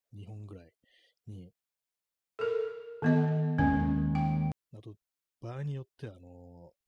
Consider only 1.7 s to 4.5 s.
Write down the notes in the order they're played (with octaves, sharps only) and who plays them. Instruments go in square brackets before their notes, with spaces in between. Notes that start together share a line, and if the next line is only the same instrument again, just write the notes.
[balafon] A4 A#4
D#3 B3 D#5
[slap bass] D#2 D#3 G#3 [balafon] C#4
[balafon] G5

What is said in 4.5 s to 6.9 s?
あと、場合によってあの